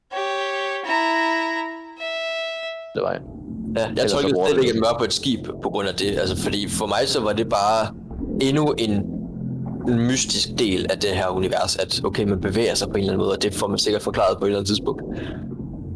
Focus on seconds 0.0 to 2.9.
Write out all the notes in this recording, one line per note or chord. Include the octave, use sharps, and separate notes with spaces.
G4 C#5
E4 A#5
E5